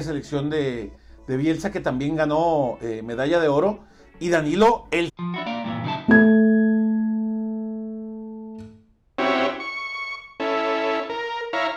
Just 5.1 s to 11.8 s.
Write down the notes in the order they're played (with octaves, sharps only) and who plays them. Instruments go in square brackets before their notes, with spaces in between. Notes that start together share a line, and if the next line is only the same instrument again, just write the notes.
[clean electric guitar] F3
D4 E4 F#4
A#3 D5 F5
G2 A#2 E3
C#3 F#3 D#4 E4 A5
[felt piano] A3 A4 G#6
[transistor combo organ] C4 C#4 E4 F#4 G4 C#5
C#6
C#4 E4 A4
A#4
E4 C#5 F5 A#5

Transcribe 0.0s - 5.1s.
selección de, Bielsa que también ganó eh, medalla de oro, y Danilo, él